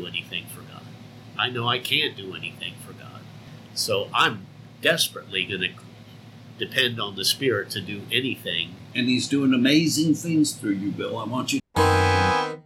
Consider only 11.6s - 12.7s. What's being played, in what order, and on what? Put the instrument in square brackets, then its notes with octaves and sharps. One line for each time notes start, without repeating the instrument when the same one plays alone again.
[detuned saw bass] F#2 [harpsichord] D#3 [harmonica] B3 C4 [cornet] G#5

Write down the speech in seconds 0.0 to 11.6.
anything for God. I know I can't do anything for God. So I'm desperately going to depend on the Spirit to do anything. And he's doing amazing things through you, Bill. I want you